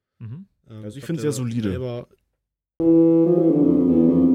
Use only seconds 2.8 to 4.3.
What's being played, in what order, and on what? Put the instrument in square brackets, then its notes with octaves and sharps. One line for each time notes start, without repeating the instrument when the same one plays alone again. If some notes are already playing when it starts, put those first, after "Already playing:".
Already playing: [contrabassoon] E3
F3
E3
D3
F2
F2
E2
F2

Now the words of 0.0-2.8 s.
Mhm. Ähm, Also ich find's der sehr solide. Selber,